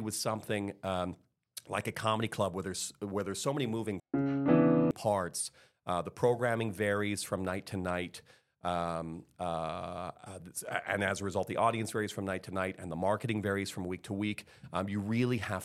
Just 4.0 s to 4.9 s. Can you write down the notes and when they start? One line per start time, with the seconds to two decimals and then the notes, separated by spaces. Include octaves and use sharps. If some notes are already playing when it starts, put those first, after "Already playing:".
4.14 C#3
4.46 E3 B3 D4